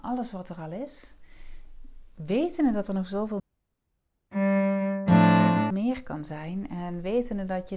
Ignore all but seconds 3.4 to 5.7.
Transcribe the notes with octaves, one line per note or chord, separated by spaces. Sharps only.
G3
A2 F3 C4 D4